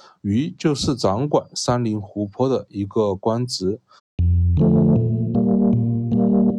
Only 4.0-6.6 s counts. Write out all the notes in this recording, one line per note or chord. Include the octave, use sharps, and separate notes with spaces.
F2
D3 F3 A3
A#2
G3 A#3
A#2
G3 A#3